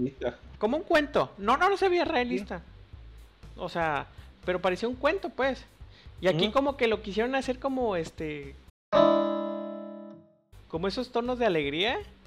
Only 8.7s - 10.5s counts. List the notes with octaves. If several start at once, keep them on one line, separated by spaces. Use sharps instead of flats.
G#3 D4 E4